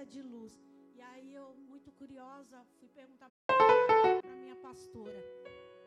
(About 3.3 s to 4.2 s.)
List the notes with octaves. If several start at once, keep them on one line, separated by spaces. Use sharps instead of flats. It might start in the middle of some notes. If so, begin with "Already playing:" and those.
C5
A4
B4
A4
F#4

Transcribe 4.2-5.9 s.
para minha pastora: